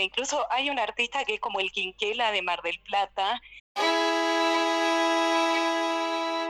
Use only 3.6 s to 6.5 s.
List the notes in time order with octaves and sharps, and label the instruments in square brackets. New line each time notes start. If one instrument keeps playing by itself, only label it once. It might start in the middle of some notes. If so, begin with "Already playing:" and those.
[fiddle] E4 G#4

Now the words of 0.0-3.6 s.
Incluso hay un artista que es como el Quinquela de Mar del Plata,